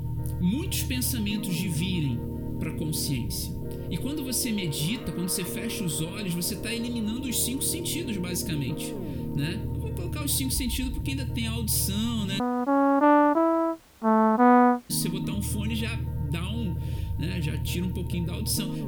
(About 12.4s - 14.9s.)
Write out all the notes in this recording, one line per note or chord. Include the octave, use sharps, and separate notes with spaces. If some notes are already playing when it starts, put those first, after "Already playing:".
Already playing: B3
C#4
D4
E4
A3
B3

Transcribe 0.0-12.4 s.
muitos pensamentos de virem para a consciência. E quando você medita, quando você fecha os olhos, você está eliminando os cinco sentidos, basicamente. Né? Vou colocar os cinco sentidos porque ainda tem a audição, né?